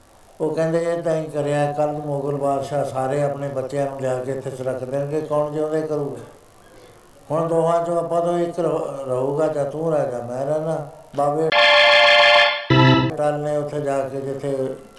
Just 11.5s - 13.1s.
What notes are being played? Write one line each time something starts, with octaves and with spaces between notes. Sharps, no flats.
D5 F5 G#5 A5 C6 C#6
C3 E4 A5 B5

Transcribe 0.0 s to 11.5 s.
ਉਹ ਕਹਿੰਦੇ, ਇਹ ਤਾਂ ਹੀ ਕਰਿਆ ਕੱਲ ਮੁਗਲ ਬਾਦਸ਼ਾਹ ਸਾਰੇ ਆਪਣੇ ਬੱਚਿਆਂ ਨੂੰ ਲਿਆ ਕੇ ਇੱਥੇ ਚ ਰੱਖ ਦੇਣਗੇ, ਕੌਣ ਜਿਉਂਦੇ ਕਰੂਗਾ? ਹੁਣ ਦੋਹਾਂ ਚੋਂ ਆਪਾਂ ਤੋਂ ਇੱਕ ਰਹੂ- ਰਹੂਗਾ ਜਾਂ ਤੂੰ ਰਹਿ ਜਾ ਮੈਂ ਰਹਿਣਾ ਬਾਬੇ